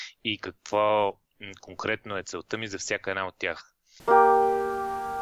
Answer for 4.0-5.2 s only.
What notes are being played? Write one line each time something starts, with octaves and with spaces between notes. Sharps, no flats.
A#3 G4